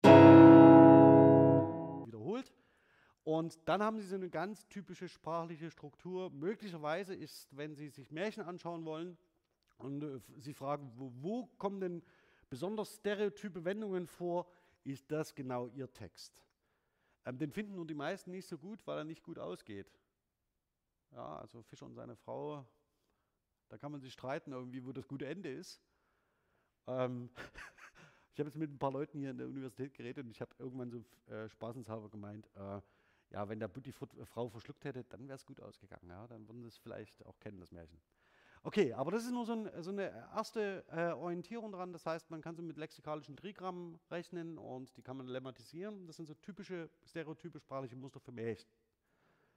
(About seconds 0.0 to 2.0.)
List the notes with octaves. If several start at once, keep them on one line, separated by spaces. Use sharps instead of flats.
G#2 C#3 E3 G#3 D#4 E4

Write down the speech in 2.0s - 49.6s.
wiederholt. Und dann haben Sie so eine ganz typische sprachliche Struktur. Möglicherweise ist, wenn Sie sich Märchen anschauen wollen und äh, Sie fragen, wo, wo kommen denn besonders stereotype Wendungen vor ist das genau ihr Text. Ähm, den finden nur die meisten nicht so gut, weil er nicht gut ausgeht. Ja, also Fischer und seine Frau, da kann man sich streiten, irgendwie, wo das gute Ende ist. Ähm, ich habe jetzt mit ein paar Leuten hier in der Universität geredet und ich habe irgendwann so äh, spaßenshalber gemeint, äh, ja, wenn der Butti Frau verschluckt hätte, dann wäre es gut ausgegangen. Ja? Dann würden sie es vielleicht auch kennen, das Märchen. Okay, aber das ist nur so, ein, so eine erste äh, Orientierung daran. Das heißt, man kann so mit lexikalischen Trigrammen rechnen und die kann man lemmatisieren. Das sind so typische, stereotype sprachliche Muster für Märchen.